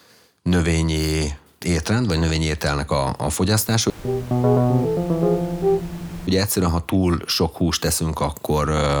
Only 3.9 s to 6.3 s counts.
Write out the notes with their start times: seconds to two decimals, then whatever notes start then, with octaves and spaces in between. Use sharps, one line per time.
4.05 B2 G4
4.31 B2
4.44 B2 G#4
4.57 B2
4.70 C3
4.83 E3 A4
4.97 F3
5.10 E3
5.22 F3 G#4
5.63 G4